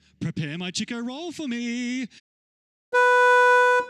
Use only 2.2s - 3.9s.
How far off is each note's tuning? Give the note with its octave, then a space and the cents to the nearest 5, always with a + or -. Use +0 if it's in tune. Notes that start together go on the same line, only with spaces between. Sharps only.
B4 +5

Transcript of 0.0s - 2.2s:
Prepare my Chiko roll for me,